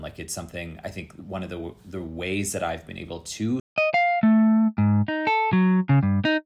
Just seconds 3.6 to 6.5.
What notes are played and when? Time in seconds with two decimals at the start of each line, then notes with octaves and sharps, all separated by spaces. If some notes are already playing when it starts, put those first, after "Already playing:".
3.78 D#5
3.94 F5
4.23 A3
4.78 G#2
5.08 D#4
5.27 A4
5.53 F#3
5.89 C#3
6.03 G2
6.25 D#4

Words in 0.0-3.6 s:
Like it's something I think one of the the ways that I've been able to